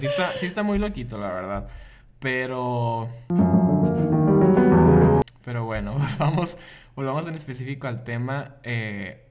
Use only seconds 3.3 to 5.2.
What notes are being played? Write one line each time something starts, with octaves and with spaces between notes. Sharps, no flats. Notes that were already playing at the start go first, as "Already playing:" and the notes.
Already playing: F3
F#2
F#2
D3
A#3
D#3
D#3
G3
F#3
B3
E2
C#3
G#3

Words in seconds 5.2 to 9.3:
pero bueno, vamos, volvamos en específico al tema. Eh,